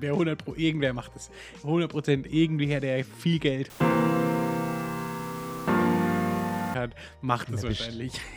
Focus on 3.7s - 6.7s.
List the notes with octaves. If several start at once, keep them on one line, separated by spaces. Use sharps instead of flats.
C3 E3 A#3 C5
G2 F3 A#3